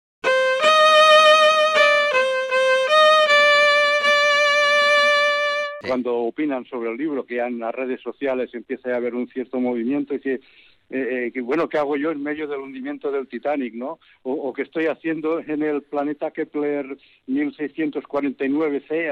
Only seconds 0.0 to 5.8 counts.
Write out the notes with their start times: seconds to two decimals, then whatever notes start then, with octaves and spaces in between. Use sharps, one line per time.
0.23 C5
0.61 D#5
1.75 D5
2.13 C5
2.51 C5
2.89 D#5
3.27 D5
4.03 D5